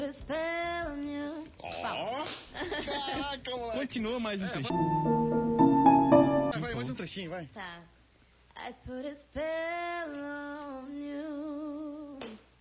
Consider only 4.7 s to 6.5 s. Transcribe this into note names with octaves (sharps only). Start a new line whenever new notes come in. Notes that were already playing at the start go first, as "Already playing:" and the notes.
Already playing: F3 A5
D#3
A#3
A#3
C#3 A5
C#3 G#5
C#3 D5